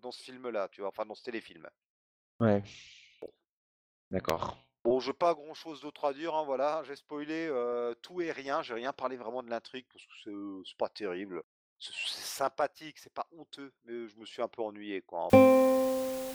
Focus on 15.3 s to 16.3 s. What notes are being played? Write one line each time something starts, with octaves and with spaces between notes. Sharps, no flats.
C4